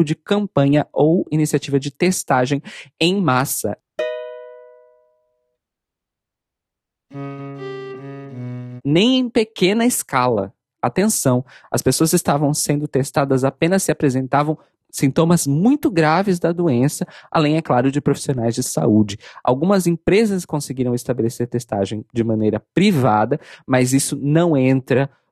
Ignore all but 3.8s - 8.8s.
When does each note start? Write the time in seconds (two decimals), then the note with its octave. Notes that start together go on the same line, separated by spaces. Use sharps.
3.99 B4 D#5
7.12 C#3
7.57 G4
7.98 C#3
8.31 B2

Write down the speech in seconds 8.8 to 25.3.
nem em pequena escala. Atenção, as pessoas estavam sendo testadas apenas se apresentavam sintomas muito graves da doença, além, é claro, de profissionais de saúde. Algumas empresas conseguiram estabelecer testagem de maneira privada, mas isso não entra